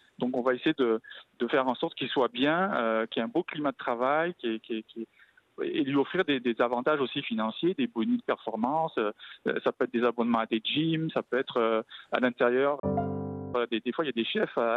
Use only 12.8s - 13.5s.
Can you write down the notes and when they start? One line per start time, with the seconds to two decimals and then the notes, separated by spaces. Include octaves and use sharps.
12.83 G2 D3 G3 C4 D5
12.97 F5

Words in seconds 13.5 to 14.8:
Euh, des, des, fois, il y a des chefs